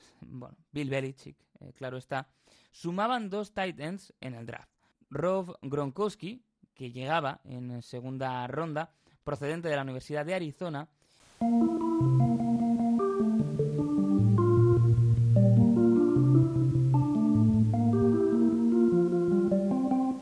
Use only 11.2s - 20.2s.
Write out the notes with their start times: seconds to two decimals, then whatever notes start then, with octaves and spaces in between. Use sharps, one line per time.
11.41 A#3
11.61 E4
11.81 E4
12.01 C3
12.20 A#3
12.40 A#3
12.60 A#3
12.80 A#3
12.99 G4
13.20 A3
13.39 D3
13.59 D3
13.78 D4
13.98 G3
14.18 A2
14.38 F4
14.57 A#2
14.77 A#2
14.97 A#2
15.17 A#2
15.36 G3
15.57 A#3
15.76 F4
15.96 D4
16.16 C3
16.35 E4
16.56 C3
16.75 C3
16.94 D4
17.15 A3
17.35 A2
17.54 A2
17.74 A#3
17.93 G4
18.13 E4
18.32 A#3
18.52 A#3
18.72 F4
18.92 F3
19.12 F4
19.31 G3
19.52 G3
19.71 C4
19.91 C4